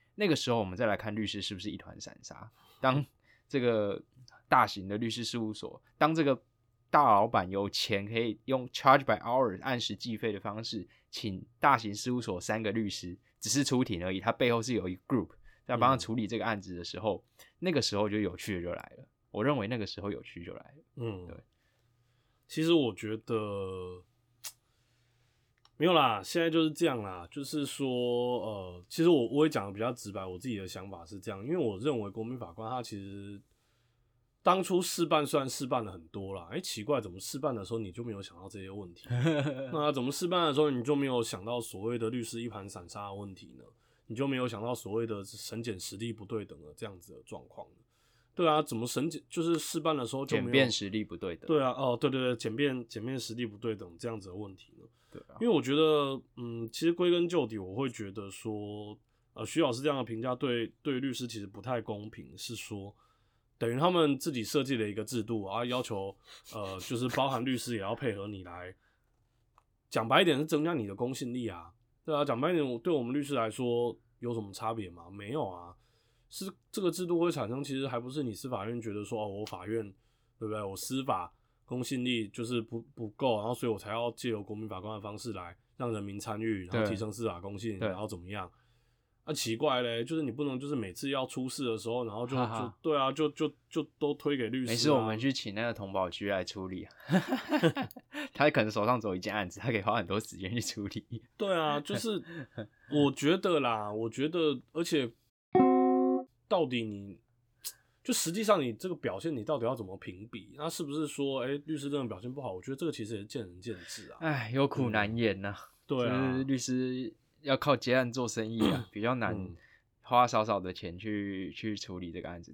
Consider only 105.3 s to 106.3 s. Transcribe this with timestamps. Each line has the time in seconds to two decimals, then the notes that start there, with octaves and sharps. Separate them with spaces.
105.55 C4 F#4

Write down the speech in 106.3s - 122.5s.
到底你就实际上你这个表现，你到底要怎么评比？那是不是说，哎、律师这种表现不好？我觉得这个其实也是见仁见智啊。哎，有苦难言呐、对啊就是，律师要靠结案做生意啊， 比较难嗯花少少的钱去去处理这个案子。